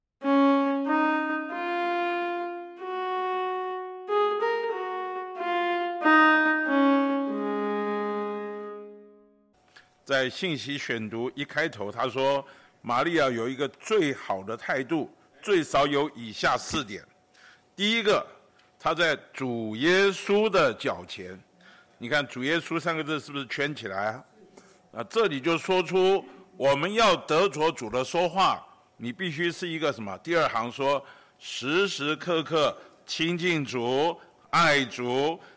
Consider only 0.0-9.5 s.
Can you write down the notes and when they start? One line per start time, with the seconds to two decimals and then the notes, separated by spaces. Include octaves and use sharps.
0.23 C#4
0.87 D#4
1.52 F4
2.80 F#4
4.09 G#4
4.41 A#4
4.73 F#4
5.37 F4
6.02 D#4
6.67 C#4
7.30 G#3